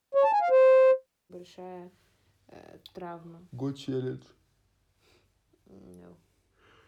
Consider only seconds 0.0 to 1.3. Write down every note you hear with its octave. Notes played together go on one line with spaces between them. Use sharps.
C#5
A5
G#5
F5
C5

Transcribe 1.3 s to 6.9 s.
большая э, травма. Go challenge. No.